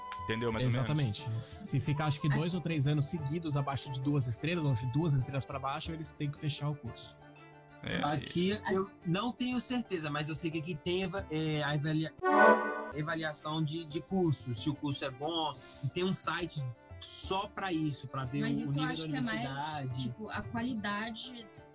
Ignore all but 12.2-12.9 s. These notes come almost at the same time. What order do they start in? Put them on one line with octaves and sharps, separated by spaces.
F#4 D4 G#3 B4 A3